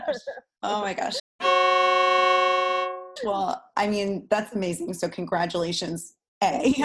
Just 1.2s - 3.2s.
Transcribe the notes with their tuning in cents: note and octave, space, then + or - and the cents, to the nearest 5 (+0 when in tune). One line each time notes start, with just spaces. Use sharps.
F#4 +0 C#5 -40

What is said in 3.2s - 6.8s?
Well, I mean, that's amazing. So, congratulations, A.